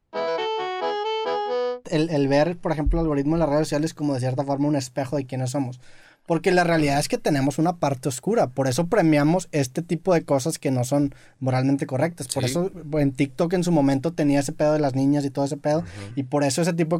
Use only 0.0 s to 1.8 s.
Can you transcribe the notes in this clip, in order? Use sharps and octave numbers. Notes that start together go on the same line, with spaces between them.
G#3 B3 E4
B4
F#4 A4
F#4
B3 E4 G#4
A4
B3 E4 G#4
B3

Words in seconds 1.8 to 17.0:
el, el ver, por ejemplo, el algoritmo de las redes sociales como de cierta forma un espejo de quiénes somos. Porque la realidad es que tenemos una parte oscura. Por eso premiamos este tipo de cosas que no son moralmente correctas. Por Sí. eso en TikTok en su momento tenía ese pedo de las niñas y todo ese pedo. Y por eso ese tipo de